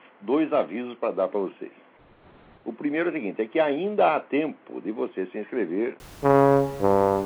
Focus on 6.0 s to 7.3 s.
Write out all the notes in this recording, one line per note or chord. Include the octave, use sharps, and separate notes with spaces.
C#3
G2